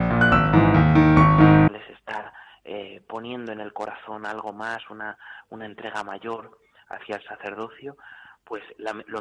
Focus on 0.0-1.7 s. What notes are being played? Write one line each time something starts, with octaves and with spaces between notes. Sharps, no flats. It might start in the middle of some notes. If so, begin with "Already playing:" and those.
Already playing: A#1
A#2
F#6
G#1 E6
G#2 E3
D#2
D#3
G#1 C#6
G#2 D#3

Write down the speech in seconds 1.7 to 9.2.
les está eh, poniendo en el corazón algo más, una, una entrega mayor hacia el sacerdocio, pues lo